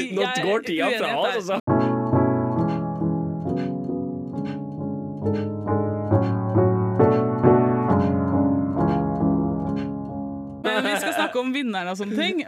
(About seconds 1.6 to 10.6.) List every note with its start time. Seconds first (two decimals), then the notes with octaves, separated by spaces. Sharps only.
1.67 B2 A3 C#4 E4
2.13 B2 A3 C#4 E4
2.56 E3 G#3 C#4
3.01 E3 G#3 C#4
3.45 C#3 F#3 B3
3.89 C#3 F#3 B3
4.33 D3 G#3 C#4
4.78 D3 G#3 C#4
5.22 G#2 G#3 D4 A4
5.66 G#2 G#3 D4 A4
6.11 A2 F#3 C#4 F#4
6.55 A2 F#3 C#4 F#4
6.99 B2 A3 D4 F#4 A4
7.43 B2 A3 D4 F#4 A4
7.88 F#2 C#3 G#3 D4
8.32 F#2 C#3 G#3 D4
8.76 C#2 C#3 E3 G#3 C#4
9.20 C#2 C#3 E3 G#3 C#4
9.65 C#3 G#3 C#4
10.09 C#3 G#3 C#4